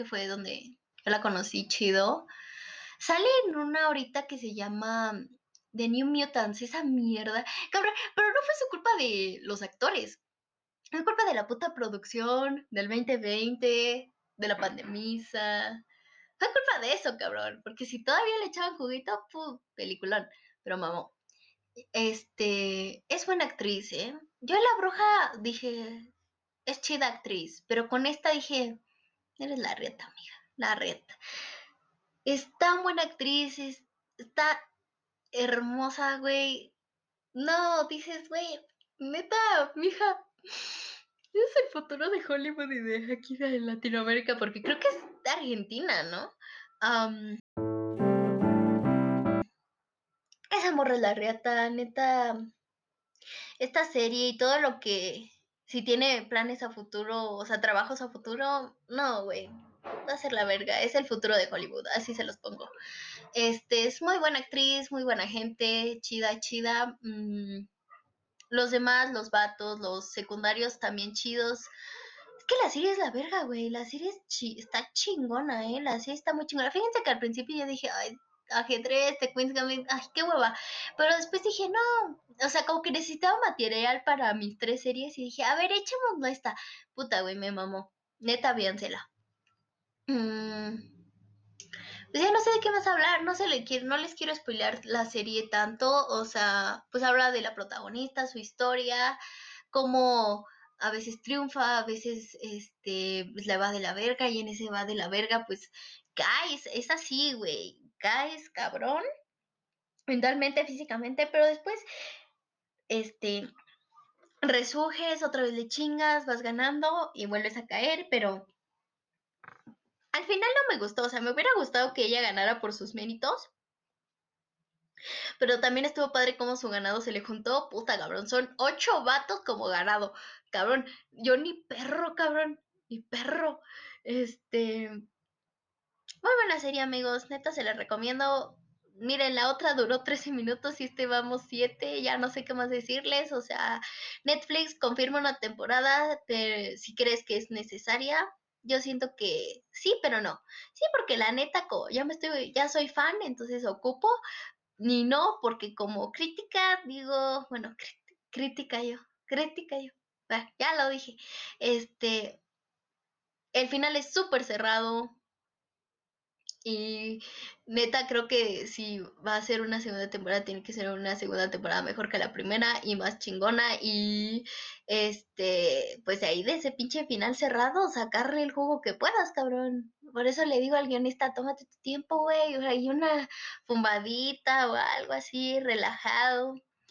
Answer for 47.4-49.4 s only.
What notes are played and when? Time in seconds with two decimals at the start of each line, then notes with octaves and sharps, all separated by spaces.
47.57 A2 A3 E4
47.99 C3 G3 A3 C4
48.40 A2 E3 G3 A3 D4
48.82 C3 G3 C4 E4
49.25 A2 G3 E4